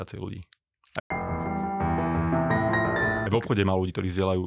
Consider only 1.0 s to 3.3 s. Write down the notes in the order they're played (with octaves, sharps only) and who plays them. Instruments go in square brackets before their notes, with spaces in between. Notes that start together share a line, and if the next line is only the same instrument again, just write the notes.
[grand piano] F1 C7
E2
G3
G3
E2
E3
E2
C3
A2 A#6
F3
A#6
A#1
A6
A2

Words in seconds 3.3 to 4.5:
v obchode má ľudí, ktorí zdieľajú